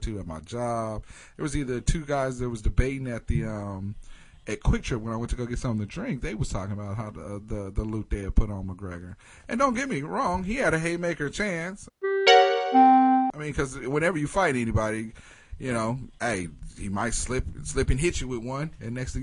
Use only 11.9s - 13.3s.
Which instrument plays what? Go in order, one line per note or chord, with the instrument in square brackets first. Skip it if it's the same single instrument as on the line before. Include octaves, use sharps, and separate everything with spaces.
[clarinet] G4
[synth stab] A#4 C#5 F#5
[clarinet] C4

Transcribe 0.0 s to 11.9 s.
to at my job. There was either two guys that was debating at the um at QuikTrip when I went to go get something to drink. They was talking about how the the, the loot they had put on McGregor. And don't get me wrong, he had a haymaker chance.